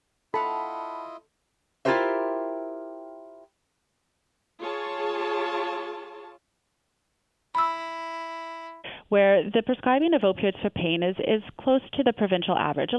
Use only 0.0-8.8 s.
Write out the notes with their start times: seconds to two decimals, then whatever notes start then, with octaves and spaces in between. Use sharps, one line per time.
0.34 E4 F4 A4 D#5 F5 F#5 A5 B5
1.85 E4 F4 G4 A#4 C5 E5
4.59 F4 G#4 C#5 A5
7.55 E4 B5 E6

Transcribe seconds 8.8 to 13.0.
where the prescribing of opioids for pain is, is close to the provincial average, a